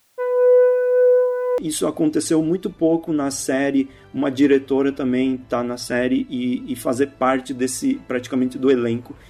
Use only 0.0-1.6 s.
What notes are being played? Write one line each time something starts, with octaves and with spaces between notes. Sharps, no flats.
B4